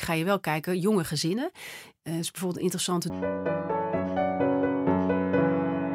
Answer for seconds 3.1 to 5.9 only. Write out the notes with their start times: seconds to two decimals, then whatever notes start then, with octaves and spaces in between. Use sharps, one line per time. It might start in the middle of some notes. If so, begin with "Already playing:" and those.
Already playing: F#2
3.22 B4 D5
3.46 E3 B4 D5
3.69 A4 C#5
3.93 F#2 C#5 E5
4.16 D5 F#5
4.39 C#3 F#3 B4
4.63 B4
4.87 F#2 A4
5.09 B4
5.33 C#3 E3 B4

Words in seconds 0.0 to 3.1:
ga je wel kijken, jonge gezinnen uh, is bijvoorbeeld een interessante